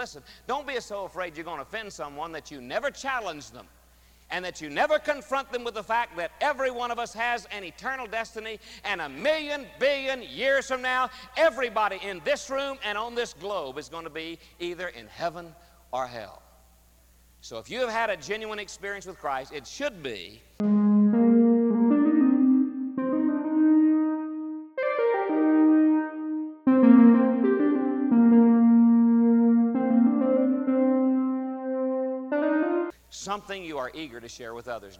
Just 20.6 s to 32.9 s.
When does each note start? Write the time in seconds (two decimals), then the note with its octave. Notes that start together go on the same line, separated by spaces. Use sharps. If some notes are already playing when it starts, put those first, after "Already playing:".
Already playing: G#3
21.13 A#3
21.70 G#3
21.75 A#3
21.90 D4
22.05 D#4
22.21 C4
22.97 C4
23.13 D#4
23.28 D4
23.44 D#4
24.78 C5
24.83 D5
24.99 A#4
25.14 G4
25.29 D#4
26.67 C4
26.83 A#3
26.98 A#3
27.14 C4
27.44 G4
27.60 D4
27.76 C4
28.11 A#3
28.32 A#3
29.75 C4
29.90 A#3
30.07 D4
30.21 C4
30.37 D4
30.67 C4
32.32 D4
32.42 D#4
32.62 F4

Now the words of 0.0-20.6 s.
Listen, don't be so afraid you're going to offend someone that you never challenge them and that you never confront them with the fact that every one of us has an eternal destiny, and a million billion years from now, everybody in this room and on this globe is going to be either in heaven or hell. So if you have had a genuine experience with Christ, it should be